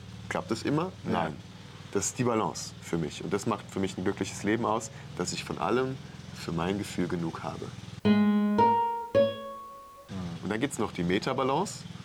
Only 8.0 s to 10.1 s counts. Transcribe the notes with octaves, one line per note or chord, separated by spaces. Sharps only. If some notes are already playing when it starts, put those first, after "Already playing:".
G#3
A#4
C#5